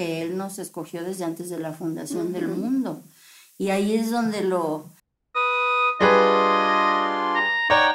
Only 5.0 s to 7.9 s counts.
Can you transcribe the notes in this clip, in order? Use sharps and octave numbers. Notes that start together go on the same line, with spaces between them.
B4 D#6
G3 D4 F4 G#4 B4 D#5 C6
A#5
D#4 C#5 D5 F#5 G5 A#5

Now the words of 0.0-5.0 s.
Que Él nos escogió desde antes de la fundación del mundo. Y ahí es donde lo